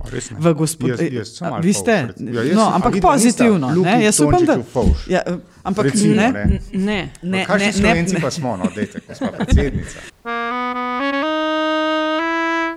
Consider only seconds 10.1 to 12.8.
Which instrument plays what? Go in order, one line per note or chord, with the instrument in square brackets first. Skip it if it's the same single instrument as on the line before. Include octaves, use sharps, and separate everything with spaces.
[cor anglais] A#3
B3
B3
C#4
C#4
D#4
E4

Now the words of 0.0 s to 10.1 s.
V gospodarstvu. Vi ste, ja, no, ampak pozitivno. Ne, jaz upam, da. Ja, eh, ampak Recimo, ne, ne. ne, ne. Kaj še Slovenci pa smo, no, dejte, ko smo predsednica.